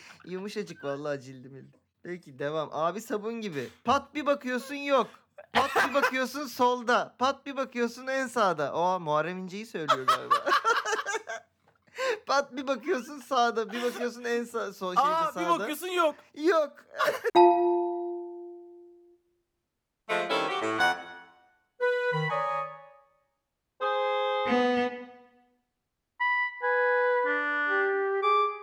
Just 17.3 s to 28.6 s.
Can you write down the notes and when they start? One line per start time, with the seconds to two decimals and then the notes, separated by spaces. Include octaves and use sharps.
17.35 F4 F5 A5
20.09 F3 G#3 A3
20.30 D#3 G3 C4 C#4 E4 A4
20.49 F#4 G4
20.62 A2
20.79 F2 F#5
21.80 B4
22.13 D#3 B5
22.30 C#5 D5 G#5 A#5 C#6 D#6
23.80 G#4 C5
24.47 B3
26.21 B5
26.63 B4 G#5
27.26 D4
27.67 G4
28.23 G#4 D6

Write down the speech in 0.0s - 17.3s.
Yumuşacık vallahi cildim ildim. Peki devam. Abi sabun gibi. Pat bir bakıyorsun yok. Pat bir bakıyorsun solda. Pat bir bakıyorsun en sağda. O Muharrem İnce'yi söylüyor galiba. Pat bir bakıyorsun sağda. Bir bakıyorsun en sağ, sol şeyde Aa sağda. bir bakıyorsun yok. Yok.